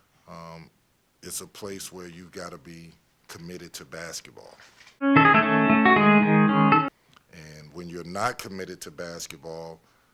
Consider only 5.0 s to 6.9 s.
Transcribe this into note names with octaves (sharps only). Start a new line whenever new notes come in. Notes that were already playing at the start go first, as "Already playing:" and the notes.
Already playing: C#4
D#3 A4
G#4
A3 A4
C#4
A3
F#4
D#3 G#3 G#4
D#3
C#4
A4